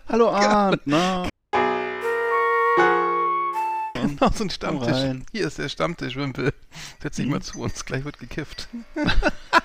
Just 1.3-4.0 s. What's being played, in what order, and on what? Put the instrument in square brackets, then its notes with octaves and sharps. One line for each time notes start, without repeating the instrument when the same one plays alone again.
[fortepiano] B1 G#4
[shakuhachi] A#4
[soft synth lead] C#6
[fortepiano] F3 G#4 F#5
[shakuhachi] A5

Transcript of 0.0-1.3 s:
Hallo Arndt, na?